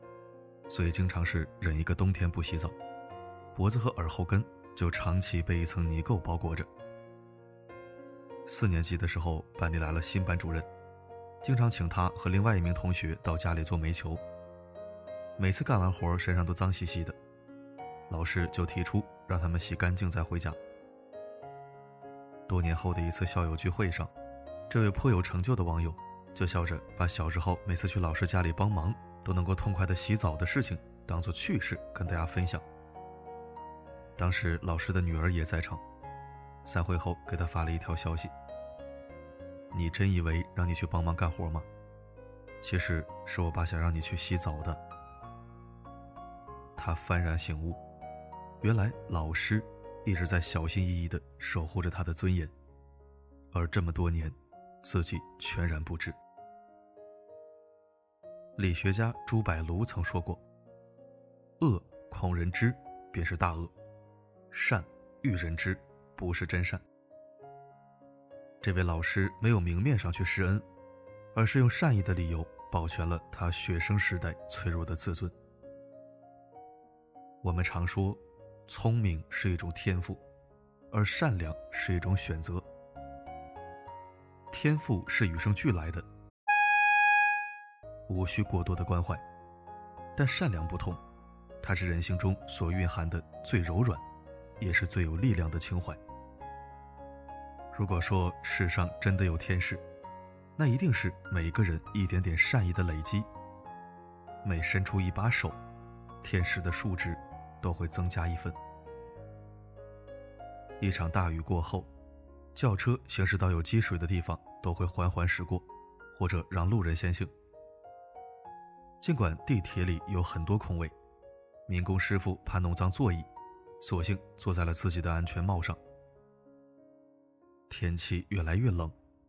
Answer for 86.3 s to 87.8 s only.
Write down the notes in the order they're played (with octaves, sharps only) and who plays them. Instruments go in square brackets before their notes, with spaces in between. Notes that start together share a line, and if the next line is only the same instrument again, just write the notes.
[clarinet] G#5